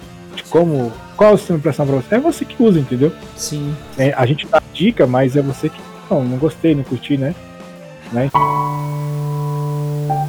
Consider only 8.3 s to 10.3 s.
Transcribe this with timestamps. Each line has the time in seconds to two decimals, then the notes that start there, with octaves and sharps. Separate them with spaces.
8.34 D3 B5 C#6
10.10 G5